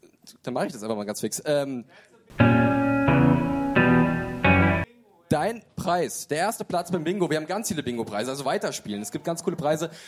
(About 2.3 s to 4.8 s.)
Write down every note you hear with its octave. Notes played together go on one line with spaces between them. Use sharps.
A#2 G3 C#4
E2 C#3 E3
E2 B2 G3
F#2 E3 G3 C#4
E4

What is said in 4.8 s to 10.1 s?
Dein Preis, der erste Platz beim Bingo, wir haben ganz viele Bingo-Preise, also weiterspielen. Es gibt ganz coole Preise.